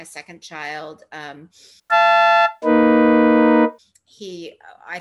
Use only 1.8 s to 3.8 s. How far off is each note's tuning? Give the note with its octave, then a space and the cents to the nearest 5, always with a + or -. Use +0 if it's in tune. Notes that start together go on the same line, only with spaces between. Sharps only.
F5 -45 A5 -10
A#3 +0 D#4 +0 B4 +0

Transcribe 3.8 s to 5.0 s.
he i